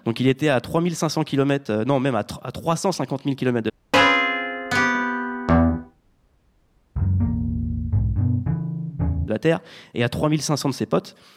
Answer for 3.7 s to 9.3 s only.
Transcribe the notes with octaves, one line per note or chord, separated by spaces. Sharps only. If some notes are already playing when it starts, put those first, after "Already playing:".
C4 C#4 F4 G#4 B4 C5
B3 G4
E2
C#2 F#2
E1 A1 A#3
B1 G#2
G2 B2
C#3 E3
D1 E2 C#3 C#4